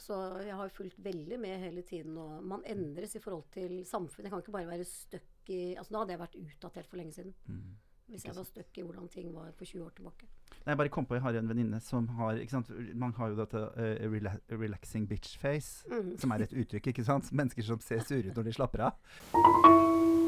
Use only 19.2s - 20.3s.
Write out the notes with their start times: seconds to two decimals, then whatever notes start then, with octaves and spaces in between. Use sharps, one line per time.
19.34 A#5
19.45 B5
19.54 C6
19.64 E4 C#6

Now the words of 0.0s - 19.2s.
Så jeg har fulgt veldig med hele tiden. Og man endres i forhold til samfunnet. Jeg kan ikke bare være stuck i Altså da hadde jeg vært utdatert for lenge siden. Mm. Hvis jeg var stuck i hvordan ting var for 20 år tilbake. Nei, jeg bare kom på, jeg har en venninne som har Man har jo dette uh, rela relaxing bitch face, Mm. som er et uttrykk, ikke sant? Mennesker som ser sure ut når de slapper av.